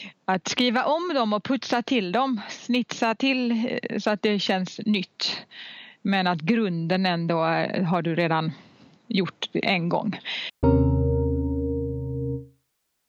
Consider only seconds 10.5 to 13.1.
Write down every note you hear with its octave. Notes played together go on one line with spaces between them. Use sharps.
D#2 C3 C#4 A#4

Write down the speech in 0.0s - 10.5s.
Att skriva om dem och putsa till dem, snitsa till eh, så att det känns nytt. Men att grunden ändå eh, har du redan gjort en gång.